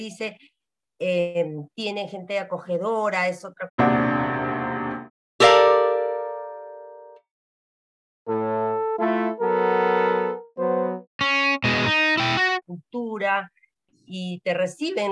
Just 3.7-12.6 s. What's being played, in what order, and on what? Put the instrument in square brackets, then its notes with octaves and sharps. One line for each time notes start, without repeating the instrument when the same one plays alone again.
[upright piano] E1 A#1 D#2 C3 D4 F#5
[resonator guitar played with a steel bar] G4 A4 A#4 D5 F5
[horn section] A2 [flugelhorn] A4
[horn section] A3 E4 A4 [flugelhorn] F4
[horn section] F#3 B3 A4 [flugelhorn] A#4
[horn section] F#3 B3 [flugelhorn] C5
[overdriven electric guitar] C#4
B2 G#3
D#4
E4 G5
F#4